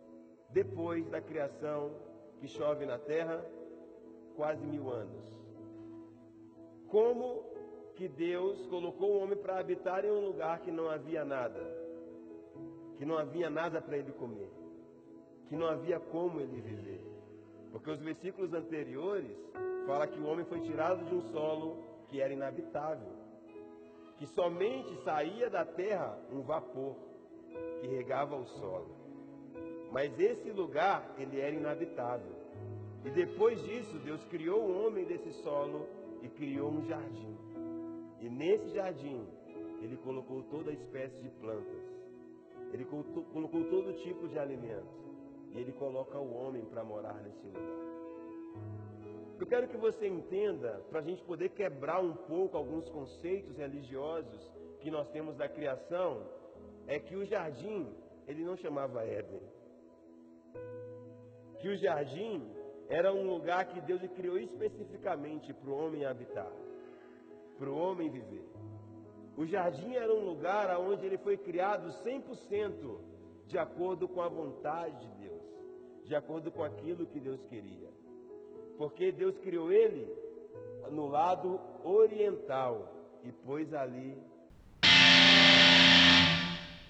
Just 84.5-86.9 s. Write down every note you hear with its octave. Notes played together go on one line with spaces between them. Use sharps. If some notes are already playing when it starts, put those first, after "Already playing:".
F2 D4